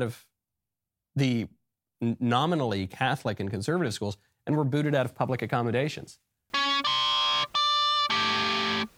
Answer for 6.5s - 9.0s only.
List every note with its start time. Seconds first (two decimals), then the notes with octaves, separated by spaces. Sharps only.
6.54 C#4
6.85 D5 C6
7.55 D5
8.10 A3 G4